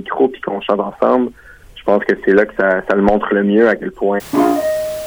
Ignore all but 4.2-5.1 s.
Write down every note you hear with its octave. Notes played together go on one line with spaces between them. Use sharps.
D4 E4 F4 G#4 F5 C6
D#5